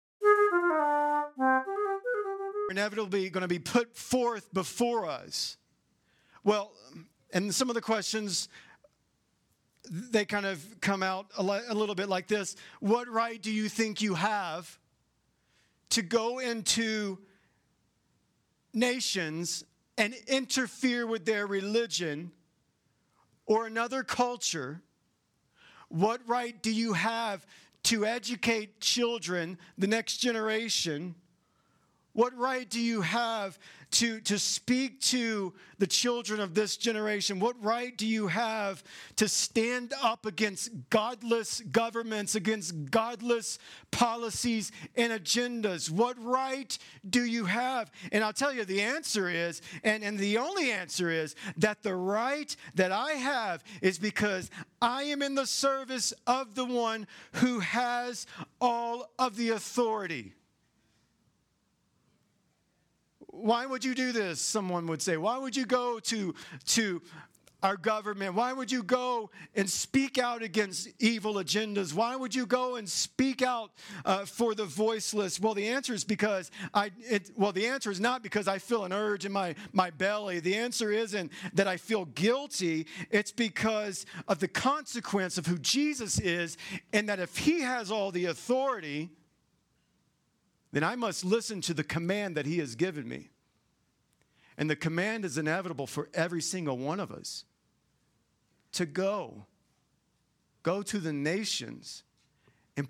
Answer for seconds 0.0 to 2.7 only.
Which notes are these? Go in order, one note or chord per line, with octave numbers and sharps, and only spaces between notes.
G#4
G#4
F4
F4
D#4
D4
C4
G4
G#4
G4
B4
G#4
G4
G4
G#4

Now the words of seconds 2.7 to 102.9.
inevitably going to be put forth before us. Well, and some of the questions they kind of come out a, a little bit like this What right do you think you have to go into nations and interfere with their religion or another culture? What right do you have to educate children, the next generation? What right do you have to, to speak to the children of this generation? What right do you have to stand up against godless governments, against godless policies and agendas? What right do you have? And I'll tell you, the answer is, and, and the only answer is, that the right that I have is because I am in the service of the one who has all of the authority. Why would you do this? Someone would say. Why would you go to, to our government? Why would you go and speak out against evil agendas? Why would you go and speak out uh, for the voiceless? Well, the answer is because I, it, well, the answer is not because I feel an urge in my, my belly. The answer isn't that I feel guilty. It's because of the consequence of who Jesus is, and that if he has all the authority, then I must listen to the command that He has given me. And the command is inevitable for every single one of us to go. Go to the nations and